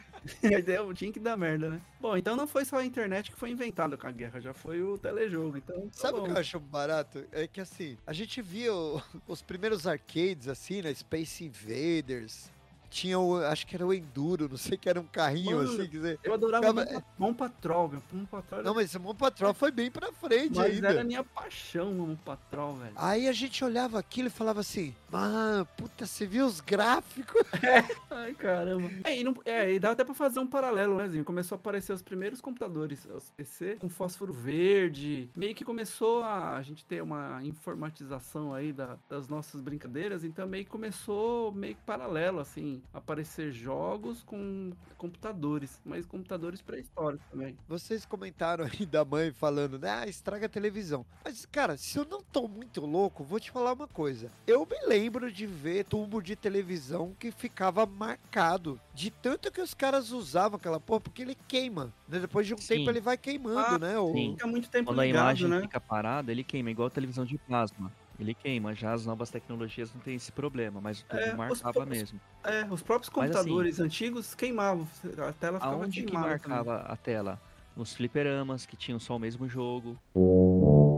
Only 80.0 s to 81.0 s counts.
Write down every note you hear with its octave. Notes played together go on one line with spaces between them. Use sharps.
F#2
D2